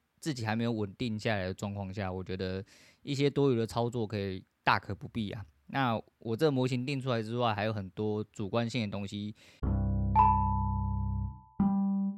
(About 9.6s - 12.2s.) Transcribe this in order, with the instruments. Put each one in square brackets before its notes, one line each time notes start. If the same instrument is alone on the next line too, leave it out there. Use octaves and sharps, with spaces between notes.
[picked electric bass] C2 G2
[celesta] A5 B5
[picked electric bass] G3